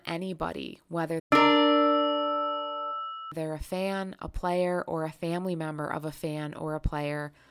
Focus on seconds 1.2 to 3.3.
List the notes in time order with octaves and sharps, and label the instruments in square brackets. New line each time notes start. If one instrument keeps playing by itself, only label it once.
[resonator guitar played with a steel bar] D4 A#4 [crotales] E6